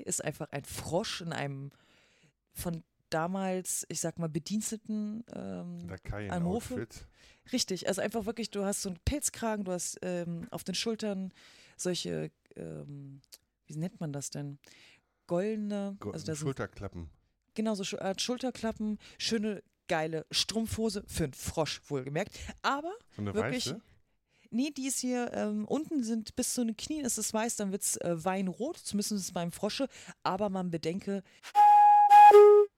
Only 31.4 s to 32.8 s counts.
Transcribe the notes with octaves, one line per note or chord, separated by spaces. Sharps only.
G#5
G#5
G#4